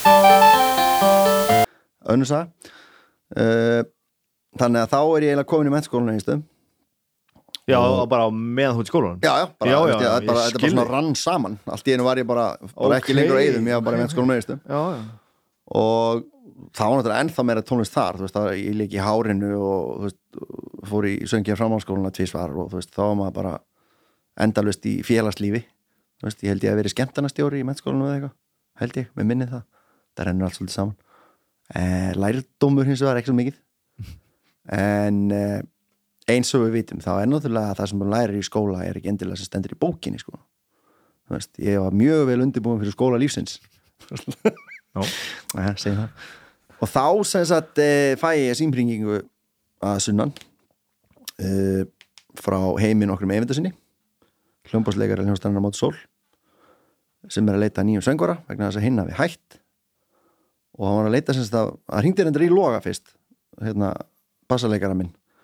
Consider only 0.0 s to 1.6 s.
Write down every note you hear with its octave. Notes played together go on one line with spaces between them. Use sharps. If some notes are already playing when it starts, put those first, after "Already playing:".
G3 A5
G5
A4
A5
C4
G5
F4 G5
G3
A4
A2 F5